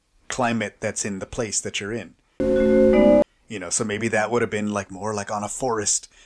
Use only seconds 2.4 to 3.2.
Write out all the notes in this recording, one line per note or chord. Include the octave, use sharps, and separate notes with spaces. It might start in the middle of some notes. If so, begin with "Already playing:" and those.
Already playing: A3 C#4 F#4 C5
A3 C#4 F#4
G#3 B3 D#4 D5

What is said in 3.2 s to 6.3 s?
You know so maybe that would have been like more like on a forest